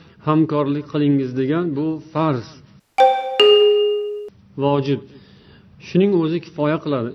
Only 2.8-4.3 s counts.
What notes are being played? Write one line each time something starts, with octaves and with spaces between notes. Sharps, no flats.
C5 G5
G#4